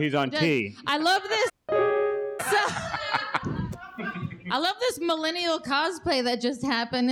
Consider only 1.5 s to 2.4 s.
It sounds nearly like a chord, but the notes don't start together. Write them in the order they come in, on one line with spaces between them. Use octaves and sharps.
D#5 G#4 C#5 G4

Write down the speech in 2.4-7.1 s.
Uh, I love this millennial cosplay that just happened.